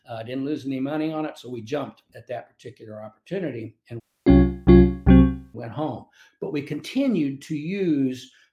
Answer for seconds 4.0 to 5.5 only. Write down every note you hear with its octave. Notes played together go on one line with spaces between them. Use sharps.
C2 C3 F#3 C#4 F4
C2 C3 F#3 C#4 F4
C2 C3 F#3 C4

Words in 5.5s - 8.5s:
went home. But we continued to use